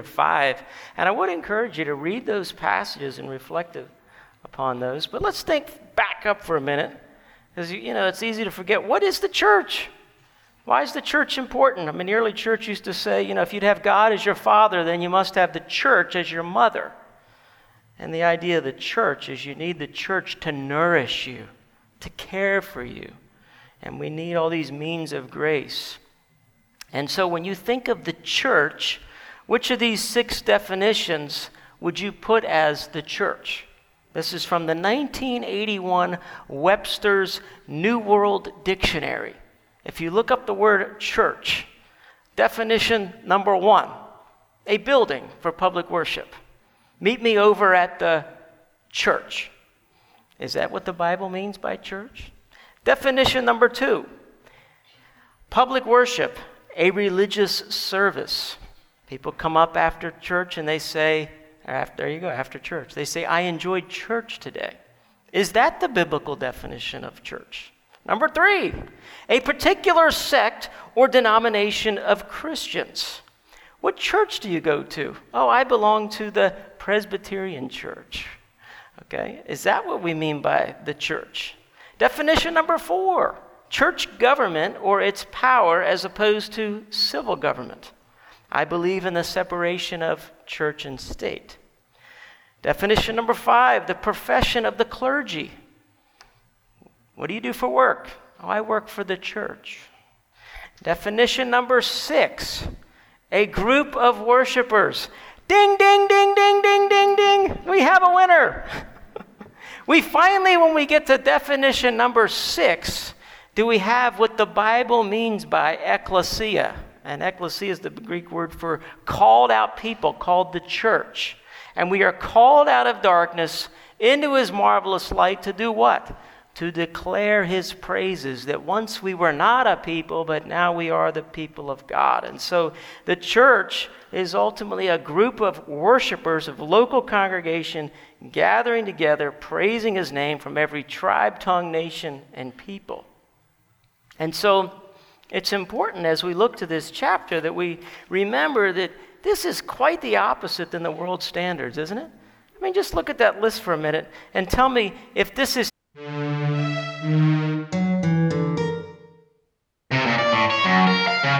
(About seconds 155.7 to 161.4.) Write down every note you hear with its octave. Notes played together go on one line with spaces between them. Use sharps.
D3
E5
D#3
F#3
E3
D3
A#4
C3
A#2
D5
A2
C#5
F#2
A#4
F5
C#3